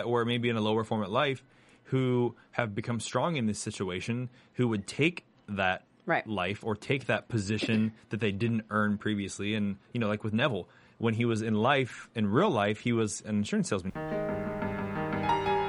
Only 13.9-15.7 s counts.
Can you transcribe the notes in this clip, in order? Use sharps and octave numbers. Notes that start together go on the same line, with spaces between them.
D#3
G#3
G2
G#3
G2
G2
D#3
G2
G#5
G3 A#5
G3 G#5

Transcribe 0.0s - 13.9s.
that were maybe in a lower form of life who have become strong in this situation who would take that Right. life or take that position that they didn't earn previously. And, you know, like with Neville, when he was in life, in real life, he was an insurance salesman.